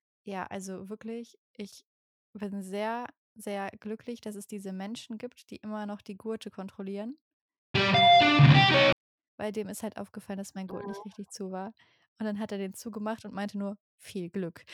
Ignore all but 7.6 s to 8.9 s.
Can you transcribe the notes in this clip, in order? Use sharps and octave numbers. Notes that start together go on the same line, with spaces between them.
G3 G4
F5
D4
D2 C3
G4
D#4 C#5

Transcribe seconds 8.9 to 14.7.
Weil dem ist halt aufgefallen, dass mein Gurt nicht richtig zu war. Und dann hat er den zugemacht und meinte nur, viel Glück.